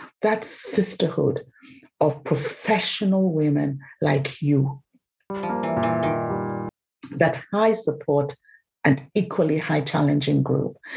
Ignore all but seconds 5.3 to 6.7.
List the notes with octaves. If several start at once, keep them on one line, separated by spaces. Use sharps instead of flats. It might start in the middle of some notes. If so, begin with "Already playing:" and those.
Already playing: G3
F3
A#3
E3
A#2
E3
A#2 D#3
G3